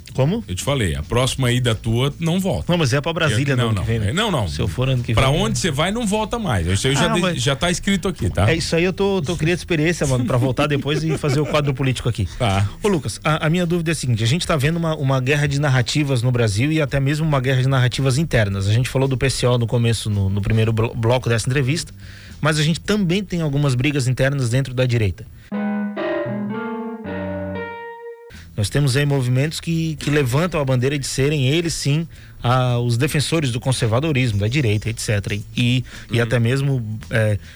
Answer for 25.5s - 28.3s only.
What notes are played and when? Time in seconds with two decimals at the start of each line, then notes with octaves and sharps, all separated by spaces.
25.52 G#3 B4
25.97 E4 F4 G4 D5 D#5
26.25 B2 G#3
26.50 A3 A#3
27.04 F#2 D4 A#4
27.55 A#4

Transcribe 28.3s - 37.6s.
Nós temos aí movimentos que, que levantam a bandeira de serem eles sim ah, os defensores do conservadorismo, da direita, etc. E, e até mesmo é,